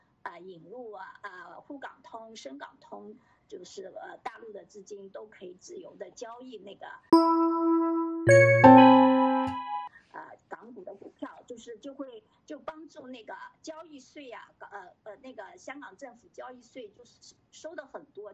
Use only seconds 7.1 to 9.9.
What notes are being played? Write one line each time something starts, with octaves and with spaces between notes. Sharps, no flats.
E4
A#2 C#5 C#7
C4 G5 A5
G#5 B5